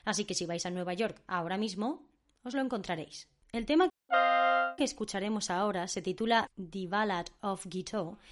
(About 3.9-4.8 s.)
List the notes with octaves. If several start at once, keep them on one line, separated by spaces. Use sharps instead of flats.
C4 C5 D#5 F5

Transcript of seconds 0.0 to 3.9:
Así que si vais a Nueva York ahora mismo, os lo encontraréis. El tema